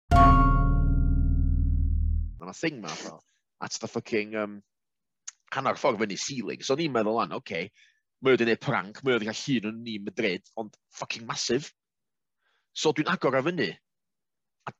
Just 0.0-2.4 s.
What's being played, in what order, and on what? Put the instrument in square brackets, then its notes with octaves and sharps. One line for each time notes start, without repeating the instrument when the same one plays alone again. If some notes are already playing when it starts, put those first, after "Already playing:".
[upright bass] D#1 C4 [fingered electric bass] F2 C#3 [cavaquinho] F5 C#6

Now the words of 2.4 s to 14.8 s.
a a thing ma, at the fucking, um, hanner ffordd fyny ceiling. So ni'n meddwl an, oce, okay, mae wedi gwneud prank, mae wedi cael hun o'n ni Madrid, ond fucking massive. So dwi'n agor ar fyny. A